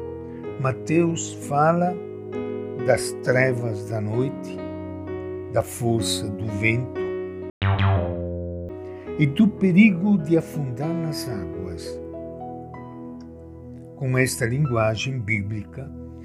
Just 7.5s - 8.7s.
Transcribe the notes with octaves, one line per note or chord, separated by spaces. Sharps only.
G2
G2
F2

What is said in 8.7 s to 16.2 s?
e do perigo de afundar nas águas. Com esta linguagem bíblica,